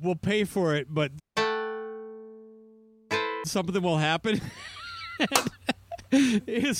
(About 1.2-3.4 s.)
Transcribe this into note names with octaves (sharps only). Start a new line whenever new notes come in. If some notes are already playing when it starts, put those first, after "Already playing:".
A3 F#5 G5 A5
E4 A4 B4 C5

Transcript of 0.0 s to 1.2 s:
will pay for it, but